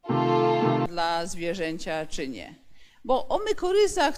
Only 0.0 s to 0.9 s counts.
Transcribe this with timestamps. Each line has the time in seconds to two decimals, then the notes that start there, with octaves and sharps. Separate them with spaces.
0.09 C3 D#3 A3 F4 A4
0.61 C3 D#3 A3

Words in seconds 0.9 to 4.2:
dla zwierzęcia, czy nie. Bo o mykoryzach